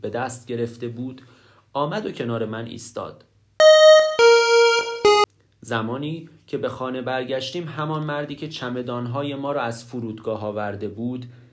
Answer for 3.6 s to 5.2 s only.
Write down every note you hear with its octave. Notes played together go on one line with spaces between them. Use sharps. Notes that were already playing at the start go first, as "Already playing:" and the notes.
Already playing: D#5
A#4
G#4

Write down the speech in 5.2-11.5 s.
زمانی که به خانه برگشتیم همان مردی که چمدانهای ما را از فرودگاه آورده بود